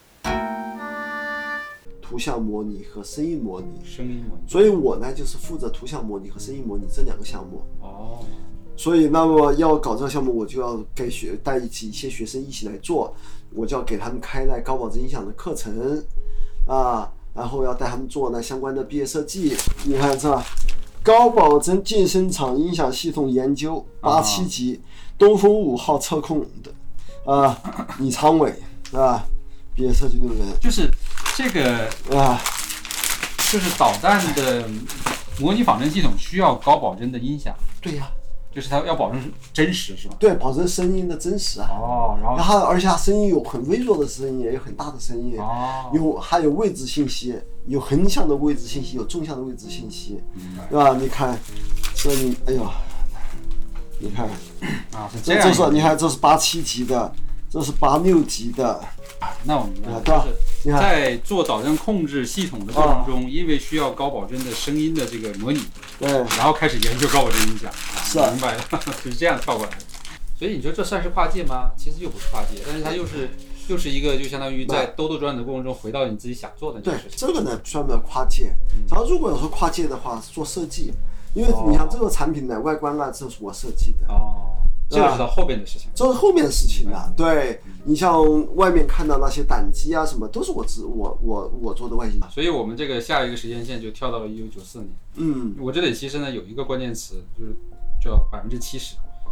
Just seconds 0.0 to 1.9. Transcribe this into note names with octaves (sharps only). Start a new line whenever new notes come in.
A3 A#3 E4 F#4 A#4 G5
D4 D5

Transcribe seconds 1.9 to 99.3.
图像模拟和声音模拟。声音模拟。所以我呢就是负责图像模拟和声音模拟这两个项目。哦，所以，那么要搞这个项目，我就要给学带一起一些学生一起来做，我就要给他们开那高保真音响的课程啊，然后要带他们做那相关的毕业设计。你看这高保真健身场音响系统研究八七级，东风五号测控的啊，李昌伟啊，毕业设计论文。就是这个，啊，就是导弹的模拟仿真系统需要高保真的音响，对呀、就是它要保证真实，是吧？对，保证声音的真实啊。哦，然后然后，而且它声音有很微弱的声音，也有很大的声音。哦，有还有位置信息，有横向的位置信息，有纵向的位置信息，对吧？你看，这里，哎呦，你看，啊，是这样这是你看，这是八七级的，这是八六级的，那我明白就是在做导向控制系统的过程中，因为需要高保真的声音的这个模拟，对，然后开始研究高保真音响，啊是啊明白了，是这样跳过来的。所以你说这算是跨界吗？其实又不是跨界，但是它又是又是一个就相当于在兜兜转转的过程中回到你自己想做的那对。这个呢专门跨界。然后如果要说跨界的话，是做设计，因为你像这个产品的，外观啊，这是我设计的。哦，这个是到后边的事情。这是后面的事情了，对你像外面看到那些胆机啊什么，都是我自我我我做的外形。所以我们这个下一个时间线就跳到了一九九四年。嗯我这里其实呢有一个关键词，就是叫百分之七十。